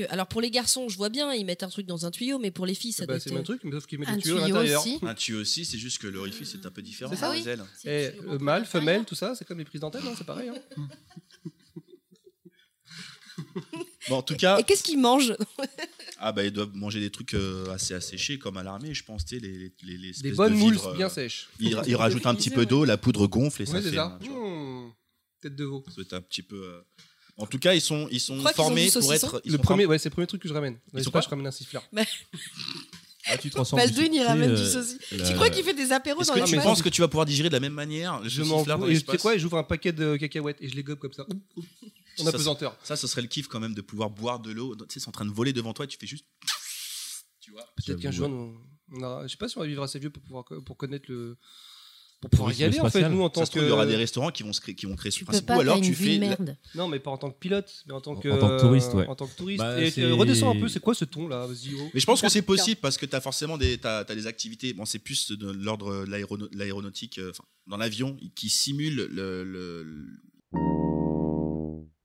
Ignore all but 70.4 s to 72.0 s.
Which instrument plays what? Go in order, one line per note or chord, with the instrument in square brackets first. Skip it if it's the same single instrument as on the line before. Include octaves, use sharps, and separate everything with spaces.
[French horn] D#2 [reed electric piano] F3 C#4 A#5